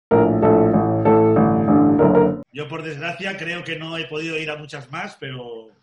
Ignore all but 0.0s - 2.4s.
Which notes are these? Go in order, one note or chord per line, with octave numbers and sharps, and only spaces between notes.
A#1 A2 A#4
A#1 A2 A4
A1 A2
A1 A2 A4
A1 G2 D3
A1 G2 D3
F#1 F#2 D3 A#4
A#4